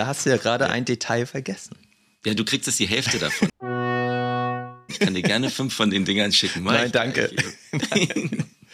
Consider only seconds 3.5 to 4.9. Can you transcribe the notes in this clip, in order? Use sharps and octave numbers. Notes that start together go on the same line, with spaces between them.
B2 F#4